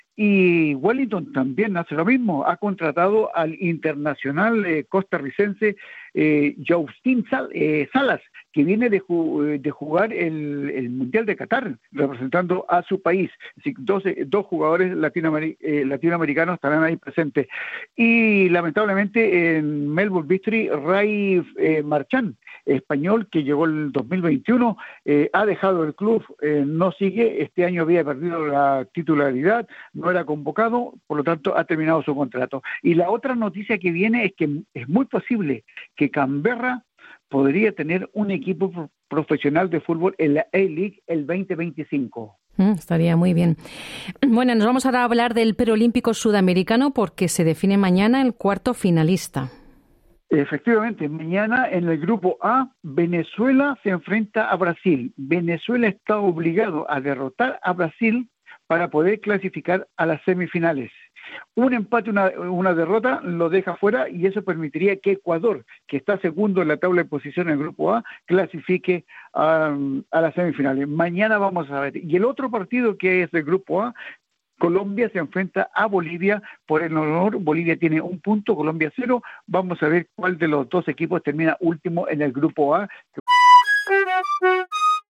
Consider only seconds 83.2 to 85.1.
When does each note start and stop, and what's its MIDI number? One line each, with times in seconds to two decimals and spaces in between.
83.28 83.60 83
83.64 83.87 92
83.89 84.03 67
84.05 84.20 66
84.23 84.37 86
84.41 84.61 66
84.72 84.96 87